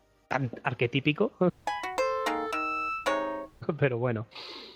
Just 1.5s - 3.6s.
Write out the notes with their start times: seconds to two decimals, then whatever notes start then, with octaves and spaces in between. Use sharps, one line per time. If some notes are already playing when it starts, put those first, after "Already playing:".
1.67 G#5 B5
1.83 F#4
1.98 A4 C5
2.26 D#3 G#3 A#3
2.53 D#3 E6
3.06 C3 G#3 D#4 C#5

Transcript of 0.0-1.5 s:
tan arquetípico,